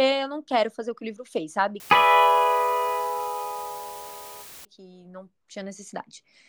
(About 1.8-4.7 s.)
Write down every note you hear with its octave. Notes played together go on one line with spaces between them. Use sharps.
G#4 B4 D5 E5